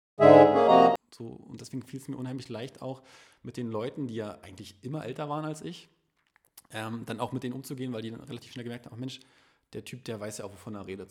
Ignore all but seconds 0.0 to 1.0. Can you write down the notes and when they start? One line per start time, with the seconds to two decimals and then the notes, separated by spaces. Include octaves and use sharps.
0.20 G#2 D3 G#3 G#4 E5
0.54 A#3 C#4 G#4
0.68 C3 F3 A#3 F#4 D#5 A#5